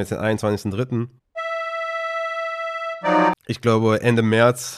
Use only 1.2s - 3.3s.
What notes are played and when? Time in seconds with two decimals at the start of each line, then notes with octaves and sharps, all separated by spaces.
1.37 E5
3.04 F3 F#3 D#4 D5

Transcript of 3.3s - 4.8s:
Ich glaube, Ende März,